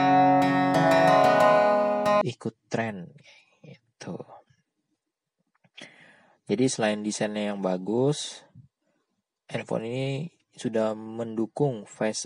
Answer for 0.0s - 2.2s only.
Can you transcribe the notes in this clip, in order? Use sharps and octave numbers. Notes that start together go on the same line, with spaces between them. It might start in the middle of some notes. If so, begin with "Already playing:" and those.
Already playing: C#3 F#3
F#3
E3
F#3
G#3
B3
G#3
G#3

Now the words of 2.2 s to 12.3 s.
ikut tren gitu. Jadi selain desainnya yang bagus, handphone ini sudah mendukung face